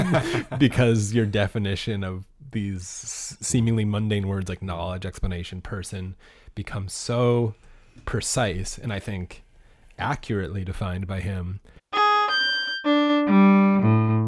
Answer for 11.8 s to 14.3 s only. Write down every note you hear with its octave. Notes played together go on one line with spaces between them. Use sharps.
G#4
G6
D4
G3
A2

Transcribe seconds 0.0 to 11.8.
because your definition of these seemingly mundane words like knowledge, explanation, person becomes so precise and I think accurately defined by him